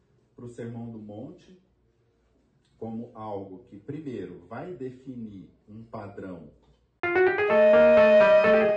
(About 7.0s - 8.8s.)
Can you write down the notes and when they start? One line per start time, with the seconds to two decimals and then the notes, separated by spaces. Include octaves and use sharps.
7.03 F4
7.16 F#4
7.27 G4
7.38 G#4
7.50 A3 A4 D#5
7.73 A#3 A#4
7.97 A3 A4
8.20 G3 G4
8.44 A3 A4
8.53 G4
8.61 G#4